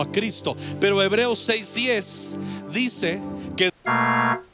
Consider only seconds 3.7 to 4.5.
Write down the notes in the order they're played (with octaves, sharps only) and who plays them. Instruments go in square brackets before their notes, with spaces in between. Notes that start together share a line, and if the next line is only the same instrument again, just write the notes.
[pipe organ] B2 A3 A#3 F5 G#6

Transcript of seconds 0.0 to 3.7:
a Cristo, pero Hebreos 6:10 dice que